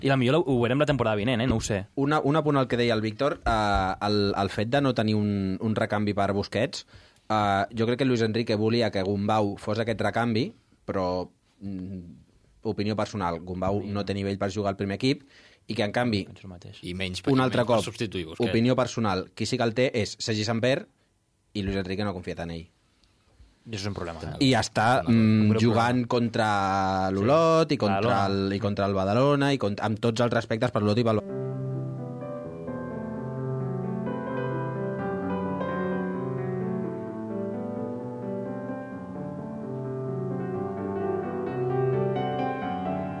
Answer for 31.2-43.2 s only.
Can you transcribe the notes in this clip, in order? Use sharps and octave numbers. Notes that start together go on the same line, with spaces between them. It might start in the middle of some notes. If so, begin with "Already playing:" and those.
Already playing: G3
C3
C3
E3
B3
C4 D5
E2
B2 C5
A3
C3
C3
F#3
A3
C4 B4
C3 C5
B4
E3
G3
F#2 G4
F#2
B4
D3
C5
F#3
C4 B4
C3
F#3
A3
A2
A2
G3
B3
B2 A4
B2
G3
C4
C4
F#2
D3
A3
C3
C3
F#3
C4
F#4
G2 G4
G2 A4
F#4
E3 G4
B3 F#4
C3 F#4
C3 G4
G3 A4
C4 F#5
C4 G5
F#2 F#5
D3 E5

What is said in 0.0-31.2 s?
I la millor ho veurem la temporada vinent, eh? no ho sé. Una, un apunt al que deia el Víctor, eh, el, el fet de no tenir un, un recanvi per Busquets, eh, jo crec que Luis Enrique volia que Gumbau fos aquest recanvi, però mm, opinió personal, Gumbau no té nivell per jugar al primer equip i que en canvi. I menys, un altre menys per cop, substituir Busquets. opinió personal, qui sí que el té és Sergi Samper i Luis Enrique no ha confiat en ell. És un problema. I està mm, jugant contra l'Olot i, contra Badalona. el, i contra el Badalona i contra, amb tots els respectes per l'Olot i pel